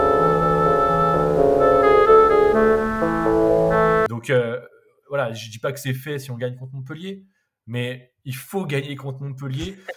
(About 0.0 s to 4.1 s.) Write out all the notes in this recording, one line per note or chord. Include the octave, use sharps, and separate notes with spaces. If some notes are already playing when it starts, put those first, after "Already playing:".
Already playing: D2 C#3 A4
E3
D2
C#3
E3
D2
C#3
D2 A4
D2 G#4
D2 A4
D2 G#4
A3
A3
E3
A2
E3
A3